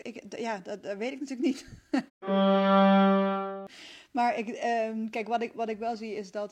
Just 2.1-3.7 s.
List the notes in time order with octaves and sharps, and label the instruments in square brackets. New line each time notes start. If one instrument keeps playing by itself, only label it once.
[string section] G3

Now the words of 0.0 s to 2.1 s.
ik ja, dat, dat weet ik natuurlijk niet.